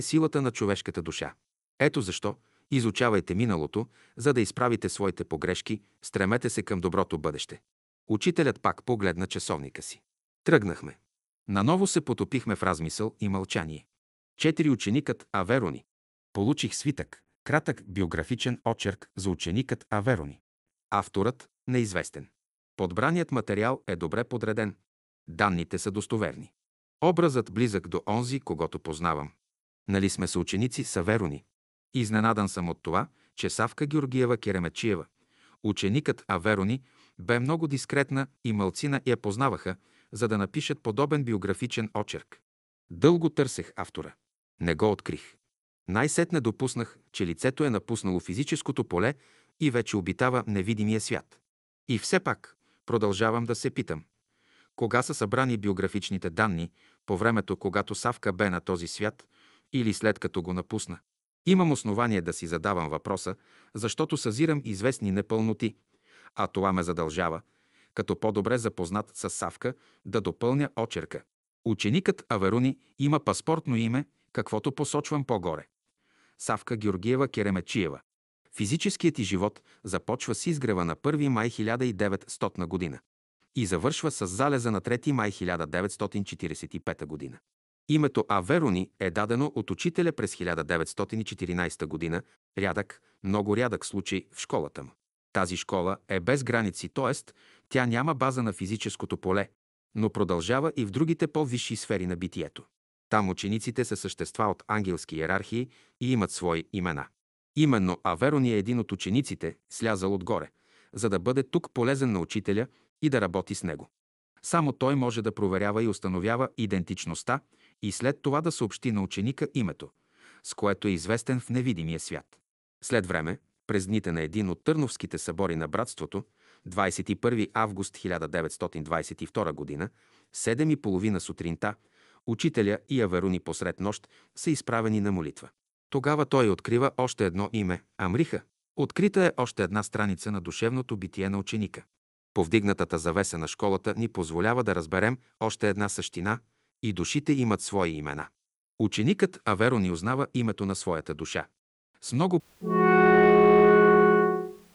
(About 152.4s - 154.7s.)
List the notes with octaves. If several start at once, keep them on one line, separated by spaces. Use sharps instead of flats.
F3 G#3 F#4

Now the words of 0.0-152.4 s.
силата на човешката душа. Ето защо изучавайте миналото, за да изправите своите погрешки, стремете се към доброто бъдеще. Учителят пак погледна часовника си. Тръгнахме. Наново се потопихме в размисъл и мълчание. Четири ученикът Аверони. Получих свитък, кратък биографичен очерк за ученикът Аверони. Авторът неизвестен. Подбраният материал е добре подреден. Данните са достоверни. Образът близък до онзи, когато познавам. Нали сме съученици с Аверони? Изненадан съм от това, че Савка Георгиева Керемечиева, ученикът Аверони, бе много дискретна и мълцина я познаваха, за да напишат подобен биографичен очерк. Дълго търсех автора. Не го открих. Най-сетне допуснах, че лицето е напуснало физическото поле и вече обитава невидимия свят. И все пак продължавам да се питам. Кога са събрани биографичните данни, по времето, когато Савка бе на този свят или след като го напусна? Имам основание да си задавам въпроса, защото съзирам известни непълноти, а това ме задължава, като по-добре запознат с Савка, да допълня очерка. Ученикът Аверуни има паспортно име, каквото посочвам по-горе. Савка Георгиева Керемечиева. Физическият ти живот започва с изгрева на 1 май 1900 година и завършва с залеза на 3 май 1945 година. Името Аверони е дадено от учителя през 1914 година, рядък, много рядък случай в школата му. Тази школа е без граници, т.е. тя няма база на физическото поле, но продължава и в другите по-висши сфери на битието. Там учениците са същества от ангелски иерархии и имат свои имена. Именно Аверони е един от учениците, слязал отгоре, за да бъде тук полезен на учителя и да работи с него. Само той може да проверява и установява идентичността и след това да съобщи на ученика името, с което е известен в невидимия свят. След време, през дните на един от Търновските събори на братството, 21 август 1922 г., 7 и половина сутринта, учителя и Аверуни посред нощ са изправени на молитва. Тогава той открива още едно име– Амриха. Открита е още една страница на душевното битие на ученика. Повдигнатата завеса на школата ни позволява да разберем още една същина и душите имат свои имена. Ученикът Аверо ни узнава името на своята душа. С много